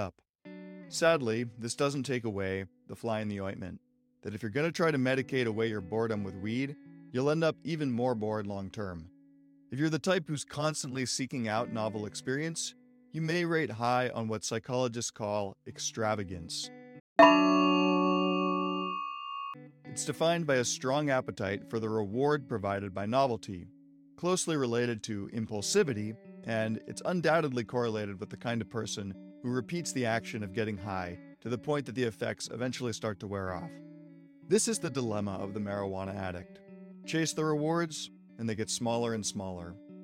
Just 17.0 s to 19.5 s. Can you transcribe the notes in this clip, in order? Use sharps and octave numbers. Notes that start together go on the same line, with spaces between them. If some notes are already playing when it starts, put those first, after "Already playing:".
F#3 D4 E5 B5 C#6 D6 F7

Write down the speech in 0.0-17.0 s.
up. Sadly, this doesn't take away the fly in the ointment. That if you're going to try to medicate away your boredom with weed, you'll end up even more bored long term. If you're the type who's constantly seeking out novel experience, you may rate high on what psychologists call extravagance.